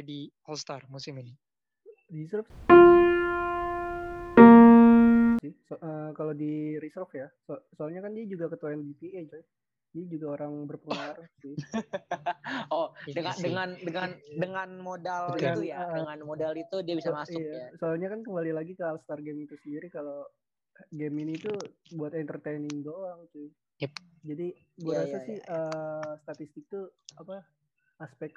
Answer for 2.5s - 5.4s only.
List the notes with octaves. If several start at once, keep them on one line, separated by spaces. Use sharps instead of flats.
F4
A#3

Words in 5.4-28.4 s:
sih. So- eh, kalau di reserve ya. So- soalnya kan dia juga ketua NBPA coy. Dia juga orang berpengaruh sih. Oh, Iya dengan sih. dengan dengan dengan modal Dengan, itu ya, uh, dengan modal itu dia bisa So- masuk iya. ya. Soalnya kan kembali lagi ke All Star Game itu sendiri kalau game ini tuh buat entertaining doang cuy. Yep. Jadi gue Iya, rasa iya, sih eh, statistik tuh apa aspek